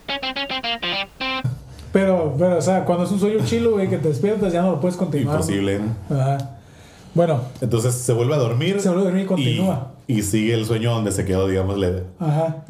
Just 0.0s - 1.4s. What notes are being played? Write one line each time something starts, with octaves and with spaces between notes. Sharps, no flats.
C#4
C4
C#4
C4
A#3
F3
G3
C4